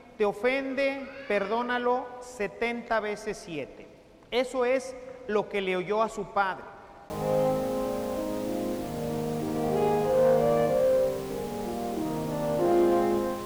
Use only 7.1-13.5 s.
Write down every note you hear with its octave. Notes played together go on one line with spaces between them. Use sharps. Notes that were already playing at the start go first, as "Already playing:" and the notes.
Already playing: G#2 D#3 G#3
C4
A#2 G#3 C4
D4
A#2 G#3 C4 D#4
F4
G#2 D#3 A#3 D4
D#4
G#2 D#3 A#3 G4
G#4
G#2 D#3 A#3 C5
D5
D3 G3 C4 C5
A#4
G#2 G3 A#3 G#4
F4
C3 D#3 A#3 D#4
D4
A#2 G#3 C4 F4
F4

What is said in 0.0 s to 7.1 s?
te ofende, perdónalo 70 veces 7. Eso es lo que le oyó a su padre.